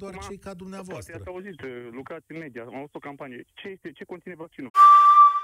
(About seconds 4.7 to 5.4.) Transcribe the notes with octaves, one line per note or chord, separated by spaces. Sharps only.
D6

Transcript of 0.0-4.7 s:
doar acum, cei ca dumneavoastră? Poate ați auzit, uh, lucrați în media, am auzit o campanie. Ce, este, ce conține vaccinul?